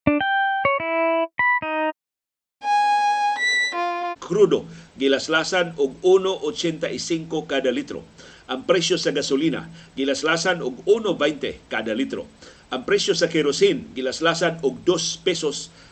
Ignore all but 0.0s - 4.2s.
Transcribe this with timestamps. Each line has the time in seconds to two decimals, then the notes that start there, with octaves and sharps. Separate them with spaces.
0.07 D4
0.21 G5
0.65 C#5
0.80 E4
1.39 B5
1.62 D#4
2.64 G#5
3.39 B6
3.75 F4